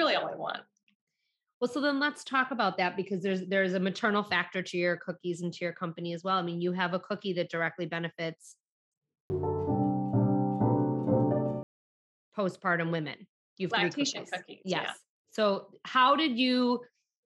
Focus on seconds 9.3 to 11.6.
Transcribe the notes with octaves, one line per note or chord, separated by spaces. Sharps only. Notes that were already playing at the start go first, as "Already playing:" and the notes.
Already playing: F#2 D3 F#3
A4
C3 G3 D4
C3 G3 D4
C3 F#3 A3 D4 B4
C3 F#3 A3 D4 C5
D5